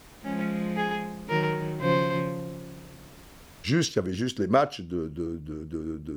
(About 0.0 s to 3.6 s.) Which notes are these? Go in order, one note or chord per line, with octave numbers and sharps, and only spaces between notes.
F3 G#3 C#4
G#4
D#3 F#3 A#4
C#3 F3 C5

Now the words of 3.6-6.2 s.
Juste, il y avait juste les matchs de, de, de, de,